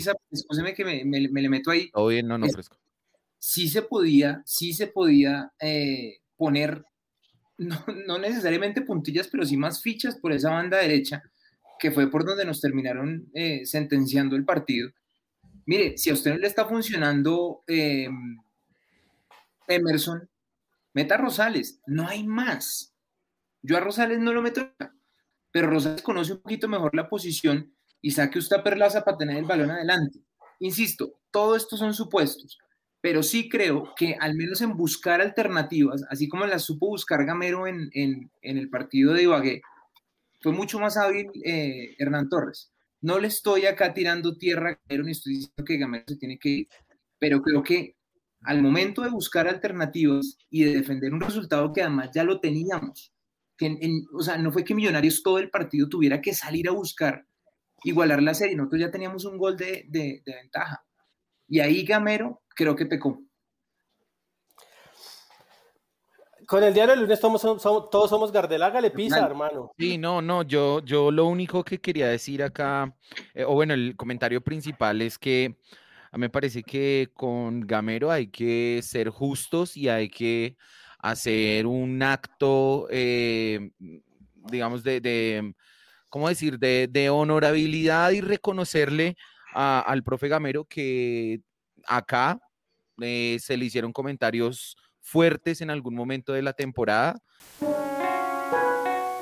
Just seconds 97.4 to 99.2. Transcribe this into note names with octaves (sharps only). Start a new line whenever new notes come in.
C#4 D4
F4 F#4
B4 G#5
F#4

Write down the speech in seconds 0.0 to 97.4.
Pisa, escúcheme que me, me- me le meto ahí. todo bien, no, no, Es- fresco. sí se podía, sí se podía eh, poner, no, no necesariamente puntillas, pero sí más fichas por esa banda derecha, que fue por donde nos terminaron eh, sentenciando el partido. Mire, si a usted no le está funcionando eh, Emerson, meta a Rosales, no hay más. Yo a Rosales no lo meto, pero Rosales conoce un poquito mejor la posición y saque usted a Perlaza para tener el balón adelante. Insisto, todo esto son supuestos, pero sí creo que al menos en buscar alternativas, así como las supo buscar Gamero en, en- en el partido de Ibagué, fue mucho más hábil eh, Hernán Torres. No le estoy acá tirando tierra a Gamero ni estoy diciendo que Gamero se tiene que ir, pero creo que al momento de buscar alternativas y de defender un resultado que además ya lo teníamos, que en- en- o sea, no fue que Millonarios todo el partido tuviera que salir a buscar igualar la serie, nosotros ya teníamos un gol de, de- de ventaja. Y ahí Gamero creo que pecó. Con el diario del lunes todos somos, somos- todos somos Gardel, hágale pisa, hermano. Sí, no, no, yo, yo lo único que quería decir acá, eh, o bueno, el comentario principal es que a mí me parece que con Gamero hay que ser justos y hay que hacer un acto, eh, digamos, de, de, ¿cómo decir?, de, de honorabilidad y reconocerle a- al profe Gamero que acá eh, se le hicieron comentarios fuertes en algún momento de la temporada